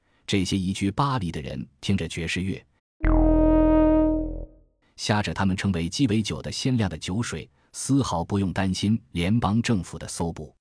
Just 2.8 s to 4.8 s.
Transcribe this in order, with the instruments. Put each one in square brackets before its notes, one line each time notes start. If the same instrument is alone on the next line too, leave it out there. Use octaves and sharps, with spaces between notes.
[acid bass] E1 [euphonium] D#4